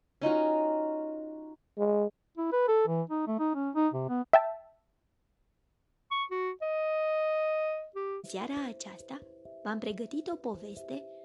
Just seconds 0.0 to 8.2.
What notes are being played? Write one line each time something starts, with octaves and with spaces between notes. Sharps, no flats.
C#4 D#4 F4 F#4
G#3
E4
B4
A4
E3
D#4
A3
D#4
C#4
D#4
C3
B3
E5 G5 A5
C#6
F#4
D#5
G4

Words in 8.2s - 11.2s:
seara aceasta v-am pregătit o poveste